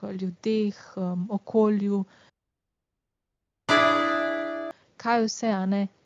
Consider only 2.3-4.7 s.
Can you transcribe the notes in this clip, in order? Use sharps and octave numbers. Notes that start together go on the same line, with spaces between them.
D4 E4 G#4 D5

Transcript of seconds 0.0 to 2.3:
ljudeh, um, okolju,